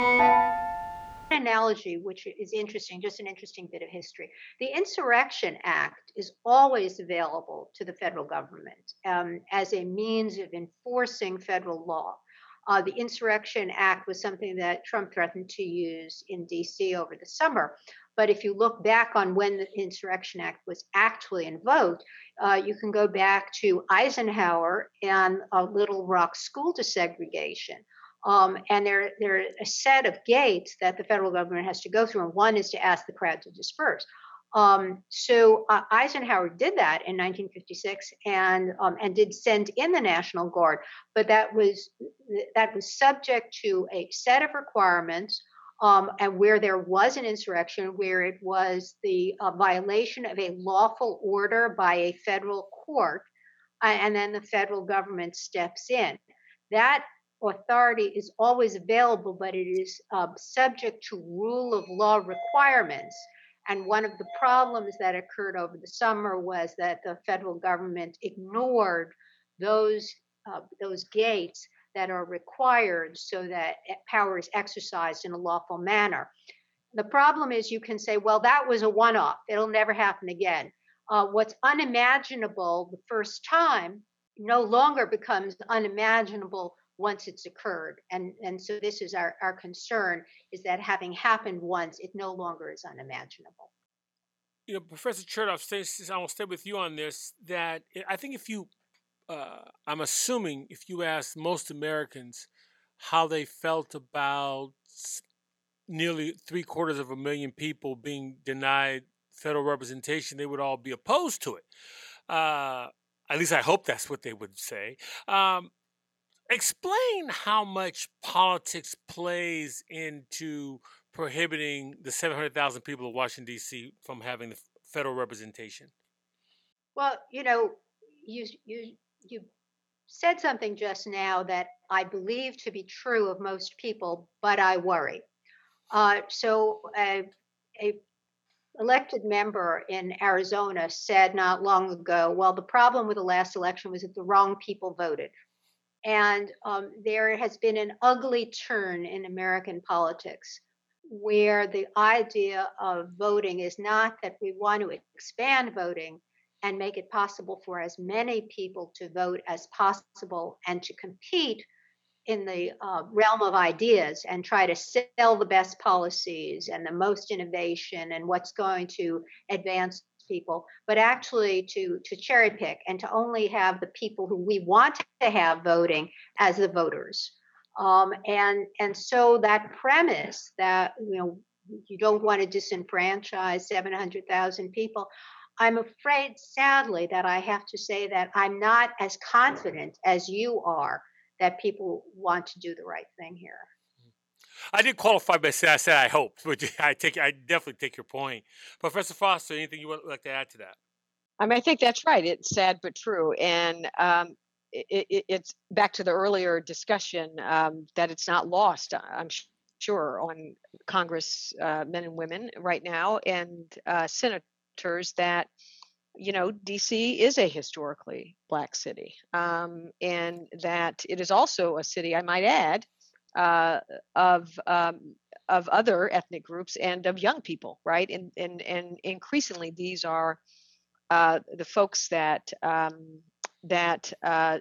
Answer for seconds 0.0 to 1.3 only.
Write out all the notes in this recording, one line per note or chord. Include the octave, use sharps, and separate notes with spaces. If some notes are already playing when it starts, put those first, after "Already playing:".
Already playing: B3
F5 A5